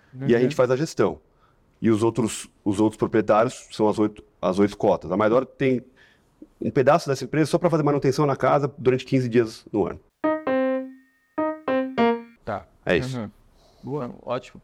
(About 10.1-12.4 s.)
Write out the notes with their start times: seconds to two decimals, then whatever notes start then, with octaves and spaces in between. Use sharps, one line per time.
10.24 D#4
10.47 C4
11.38 D#4
11.68 C4
11.98 A#3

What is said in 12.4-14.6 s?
Tá. É isso. Uhum. Boa, ótimo.